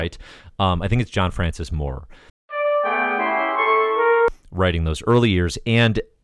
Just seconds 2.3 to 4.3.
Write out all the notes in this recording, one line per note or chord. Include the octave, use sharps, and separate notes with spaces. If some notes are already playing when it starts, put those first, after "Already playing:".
D5
A3 B3 G#4 F#5 G5
C#4 E4 G4 E5 C6
A4 C#6
A#4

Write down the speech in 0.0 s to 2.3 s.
right? Um I think it's John Francis Moore